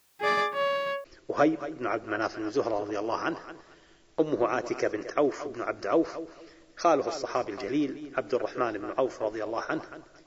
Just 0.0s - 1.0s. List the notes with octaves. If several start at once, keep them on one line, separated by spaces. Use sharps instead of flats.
G#4 D5
C#5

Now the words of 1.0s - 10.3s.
وهيب بن عبد مناف بن زهرة رضي الله عنه. أمه عاتكة بنت عوف بن عبد عوف خاله الصحابي الجليل عبد الرحمن بن عوف رضي الله عنه.